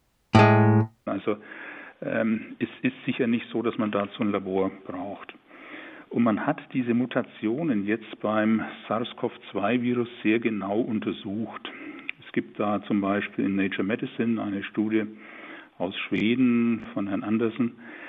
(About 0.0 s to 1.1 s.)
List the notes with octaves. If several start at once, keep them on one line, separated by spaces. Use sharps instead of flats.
A2 G#3